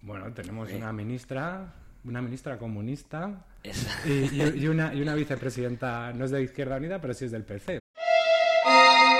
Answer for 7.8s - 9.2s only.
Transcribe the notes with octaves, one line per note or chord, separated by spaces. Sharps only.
E5 F5
C4 F5 A#5 D#6 C7